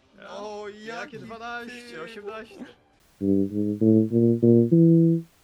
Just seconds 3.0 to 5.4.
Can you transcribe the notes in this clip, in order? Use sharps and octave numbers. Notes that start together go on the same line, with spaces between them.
G2
G#2
A2
A#2
A#2
E3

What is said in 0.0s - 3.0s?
O, Jakie 12, 18.